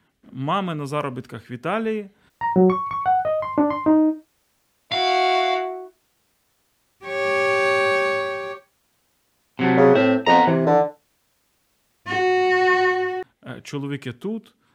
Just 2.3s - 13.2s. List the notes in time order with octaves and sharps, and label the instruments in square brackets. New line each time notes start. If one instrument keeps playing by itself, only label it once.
[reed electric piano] A#5
F#3
C#6
C#6
F#5
D#5
C6
D4
C6
D#4
[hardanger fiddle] E4 F#4 [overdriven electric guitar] F5
[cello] G4 C#5
[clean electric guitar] C3 F#3 A3
[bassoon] C#3
[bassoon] A2 [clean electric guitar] C4 E5
[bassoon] F2 [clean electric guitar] B3 A#5
[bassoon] C3 [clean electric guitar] E3
[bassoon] D3
[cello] F#4